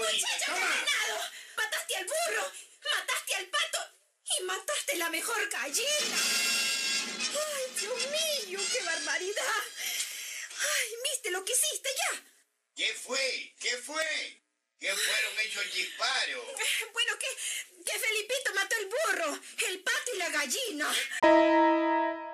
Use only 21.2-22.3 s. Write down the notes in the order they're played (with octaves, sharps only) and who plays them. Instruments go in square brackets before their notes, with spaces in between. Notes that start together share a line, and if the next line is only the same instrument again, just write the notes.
[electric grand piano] E4 D#5 A#5 B5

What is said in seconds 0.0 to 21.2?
¡Muchacho condenado! ¡Mataste al burro! ¡Mataste al pato! ¡Y mataste la mejor gallina! ¡Ay, Dios mío! ¡Qué barbaridad! ¡Ay, viste lo que hiciste ya! ¿Qué fue? ¿Qué fue? ¿Qué fueron esos disparos? Bueno, que, que Felipito mató el burro, el pato y la gallina.